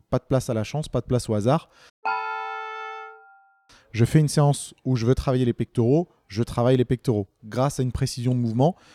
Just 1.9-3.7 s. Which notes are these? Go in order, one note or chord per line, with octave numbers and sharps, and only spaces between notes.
A4 G5 A5 B5 F6